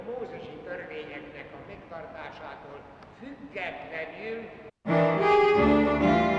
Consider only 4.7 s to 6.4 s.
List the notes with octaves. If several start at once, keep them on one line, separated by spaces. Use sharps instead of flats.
D#3 E3 D4
G4 G#4
D2 D4
E3 G3 F4